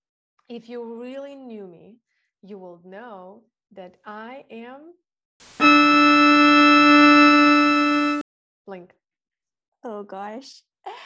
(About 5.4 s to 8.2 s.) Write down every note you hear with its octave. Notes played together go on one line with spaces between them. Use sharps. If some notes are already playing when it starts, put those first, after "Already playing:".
D4 E6